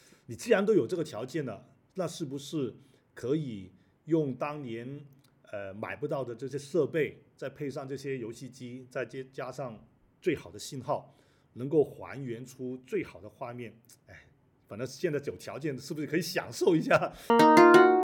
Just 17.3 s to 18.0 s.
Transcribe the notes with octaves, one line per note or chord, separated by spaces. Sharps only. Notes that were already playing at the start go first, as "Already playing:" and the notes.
Already playing: A#3
D#4
F4
F#4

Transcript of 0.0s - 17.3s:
你既然都有这个条件了，那是不是可以用当年呃买不到的这些设备，再配上这些游戏机，再接加上最好的信号，能够还原出最好的画面？哎，反正现在有条件，是不是可以享受一下